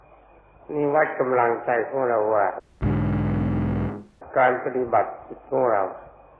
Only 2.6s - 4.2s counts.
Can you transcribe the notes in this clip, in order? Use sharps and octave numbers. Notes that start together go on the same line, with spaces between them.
B1 G#2 D3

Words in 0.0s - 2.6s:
นี่วัดกำลังใจของเราว่า